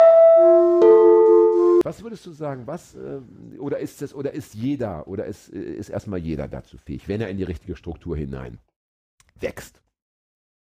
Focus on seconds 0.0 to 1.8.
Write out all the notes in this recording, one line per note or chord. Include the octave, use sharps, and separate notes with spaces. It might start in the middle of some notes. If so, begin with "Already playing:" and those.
Already playing: E5
F4
A4
F4
F4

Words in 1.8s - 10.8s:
Was würdest du sagen? Was äh, oder ist es oder ist jeder oder ist, äh, ist erstmal jeder dazu fähig, wenn er in die richtige Struktur hinein wächst?